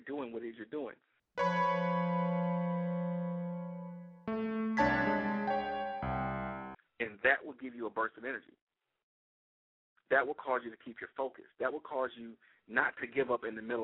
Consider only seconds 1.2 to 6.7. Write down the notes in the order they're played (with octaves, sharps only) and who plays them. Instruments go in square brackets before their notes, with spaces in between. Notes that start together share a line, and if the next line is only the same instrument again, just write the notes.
[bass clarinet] F3 [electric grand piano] B4 C#5 B5
[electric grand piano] A3
C2 D4 C#5 A5 G#6 B6
G#3
C#5 G5
C2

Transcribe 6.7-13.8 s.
And that will give you a burst of energy. That will cause you to keep your focus. That will cause you not to give up in the middle